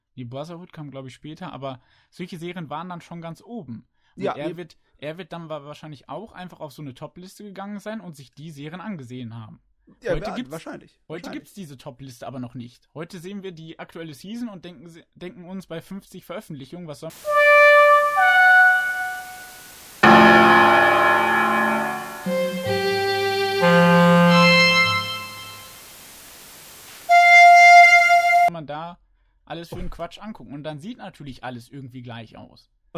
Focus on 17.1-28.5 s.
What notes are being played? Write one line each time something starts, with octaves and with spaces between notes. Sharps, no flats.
D5
F#5
A1 D2 F3
F#3 C5
G#2 G4
F3
C6 E6
F5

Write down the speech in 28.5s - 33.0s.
man da alles für einen Quatsch angucken? Und dann sieht natürlich alles irgendwie gleich aus.